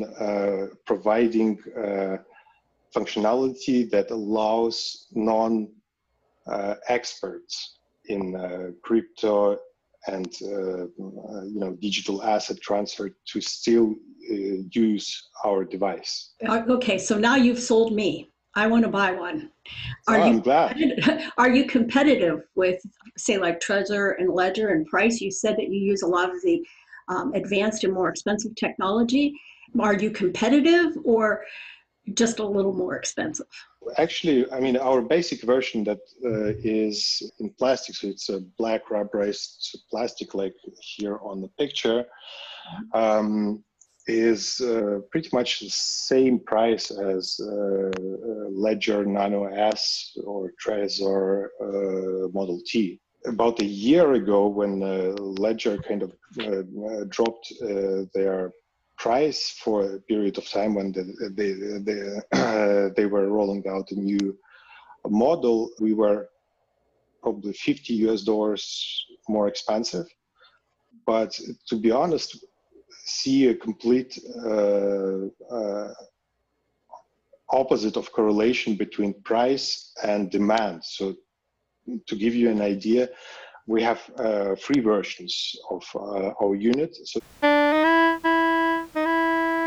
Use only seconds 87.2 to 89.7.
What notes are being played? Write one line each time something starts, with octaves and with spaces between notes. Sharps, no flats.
D4
D#4
E4
E4
D#4
E4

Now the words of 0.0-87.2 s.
uh, providing uh, functionality that allows non uh, experts in uh, crypto and uh, you know digital asset transfer to still uh, use our device. Okay, so now you've sold me. I want to buy one. Are oh, you I'm glad. Are you competitive with, say, like Trezor and Ledger and Price? You said that you use a lot of the um, advanced and more expensive technology? Are you competitive or just a little more expensive? Actually, I mean, our basic version that uh, is in plastic, so it's a black rubberized plastic, like here on the picture, um, is uh, pretty much the same price as uh, uh Ledger Nano S or Trezor uh, Model T about a year ago when uh, Ledger kind of uh, uh dropped uh, their price for a period of time when they they they, they were rolling out a new model, we were probably 50 US dollars more expensive. But to be honest, see a complete uh, uh, opposite of correlation between price and demand. So to give you an idea, we have uh, three versions of uh, our unit. So